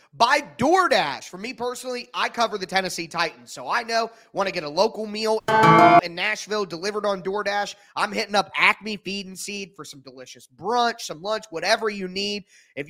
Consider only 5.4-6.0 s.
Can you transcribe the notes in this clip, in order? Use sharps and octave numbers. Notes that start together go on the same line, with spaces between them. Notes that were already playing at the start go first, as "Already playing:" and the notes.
A3
E3
F4